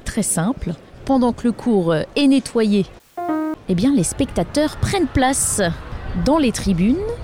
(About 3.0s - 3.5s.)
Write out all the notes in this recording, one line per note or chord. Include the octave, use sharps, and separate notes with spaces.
F4
D#4